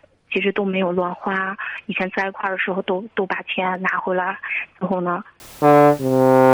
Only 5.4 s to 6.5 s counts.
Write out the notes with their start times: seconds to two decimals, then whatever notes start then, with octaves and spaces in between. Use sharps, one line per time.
5.62 D3
6.01 C3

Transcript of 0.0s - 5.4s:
其实都没有乱花。以前在一块儿的时候都都把钱拿回来，然后呢